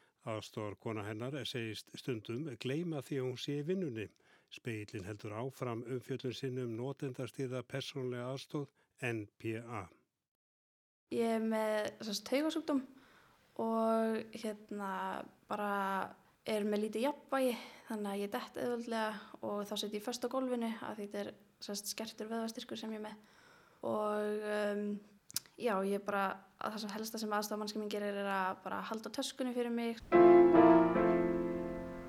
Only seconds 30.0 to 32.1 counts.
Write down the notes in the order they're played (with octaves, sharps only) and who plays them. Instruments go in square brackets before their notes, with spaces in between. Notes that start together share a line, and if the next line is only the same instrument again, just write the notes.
[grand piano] E3 A3 C4 E4 [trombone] F4
[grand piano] A#2 F3 A#3 [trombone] E4
[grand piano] F3 A3 C4 E4